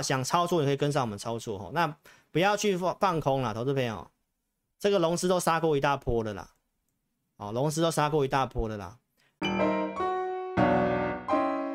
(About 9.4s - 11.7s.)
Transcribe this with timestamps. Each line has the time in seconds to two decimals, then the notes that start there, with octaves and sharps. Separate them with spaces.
9.42 D#1 D7 F#7
9.59 D#4 A#4 C5 E5
9.96 F#4 C#6
10.57 B1 E2 B2 D4 C#5 F5
11.28 C#4 E4 D#5 G5 C6